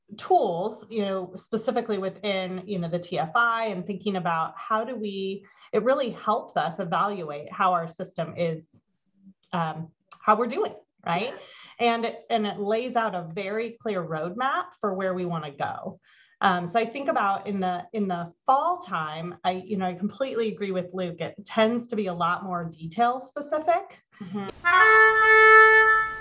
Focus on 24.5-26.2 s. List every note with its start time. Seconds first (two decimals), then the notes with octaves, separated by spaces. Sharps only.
24.65 F4
24.72 F#4
24.80 A4
25.22 A4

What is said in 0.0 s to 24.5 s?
tools you know specifically within you know the tfi and thinking about how do we it really helps us evaluate how our system is um, how we're doing right and it, and it lays out a very clear roadmap for where we want to go. Um, so I think about in the in the fall time, I you know I completely agree with Luke. It tends to be a lot more detail specific. Mm-hmm.